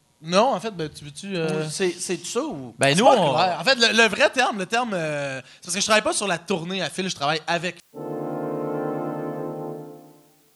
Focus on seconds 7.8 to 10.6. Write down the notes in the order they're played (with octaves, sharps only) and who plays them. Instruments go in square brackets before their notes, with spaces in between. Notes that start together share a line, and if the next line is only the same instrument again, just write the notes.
[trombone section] D3 D#3 A#3 C4 F4 A4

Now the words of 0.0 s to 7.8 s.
Non, en fait, ben, tu veux-tu. euh, C'est, c'est ça ou? Ben, c'est nous, on. En fait, le, le vrai terme, le terme. euh, c'est parce que je travaille pas sur la tournée à Phil, je travaille avec